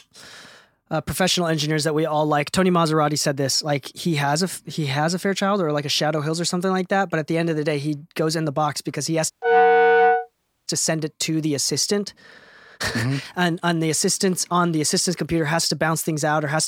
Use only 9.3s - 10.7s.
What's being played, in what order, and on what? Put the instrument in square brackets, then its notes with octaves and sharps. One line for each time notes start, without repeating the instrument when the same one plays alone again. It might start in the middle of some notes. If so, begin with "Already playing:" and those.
[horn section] A#4 F#5